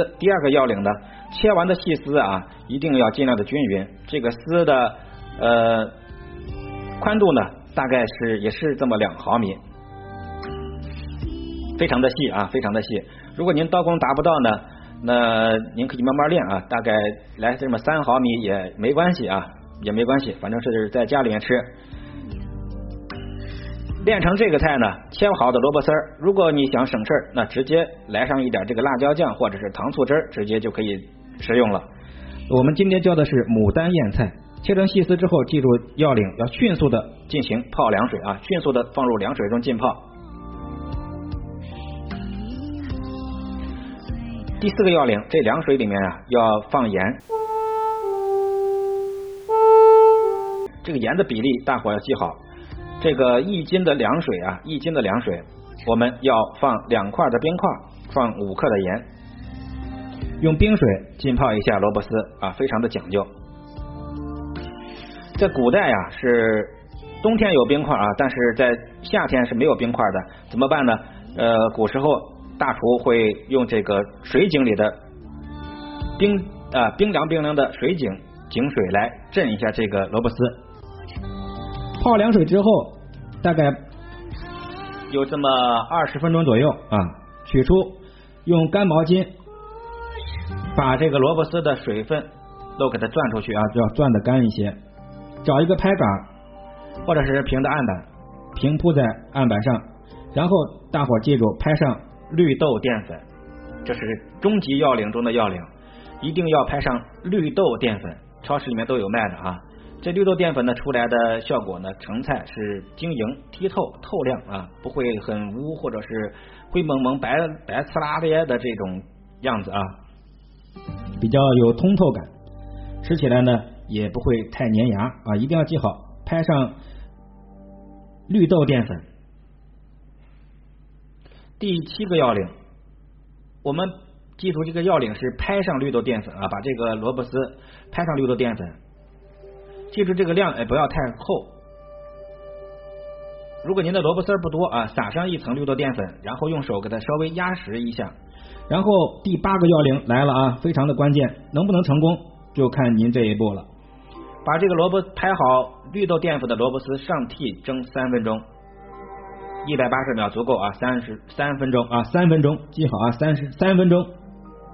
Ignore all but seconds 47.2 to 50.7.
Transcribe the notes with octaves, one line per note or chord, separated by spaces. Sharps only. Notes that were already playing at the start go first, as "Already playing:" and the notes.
A4
G4
A4
G4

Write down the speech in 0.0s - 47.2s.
第二个要领的，切完的细丝啊，一定要尽量的均匀。这个丝的呃宽度呢？大概是也是这么两毫米，非常的细啊，非常的细。如果您刀工达不到呢，那您可以慢慢练啊，大概来这么三毫米也没关系啊，也没关系，反正是在家里面吃。练成这个菜呢，切好的萝卜丝儿，如果你想省事儿，那直接来上一点这个辣椒酱或者是糖醋汁儿，直接就可以食用了。我们今天教的是牡丹燕菜。切成细丝之后，记住要领，要迅速的进行泡凉水啊，迅速的放入凉水中浸泡。第四个要领，这凉水里面啊要放盐，